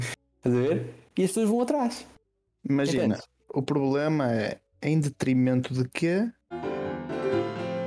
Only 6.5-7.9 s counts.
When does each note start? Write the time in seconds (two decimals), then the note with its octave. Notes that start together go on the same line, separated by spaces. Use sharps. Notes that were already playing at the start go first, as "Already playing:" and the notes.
Already playing: E2 F4
6.63 D3 G3 C4
6.85 E2
7.09 D3 A3 C4
7.22 G4
7.31 A2 F4
7.56 F3 C4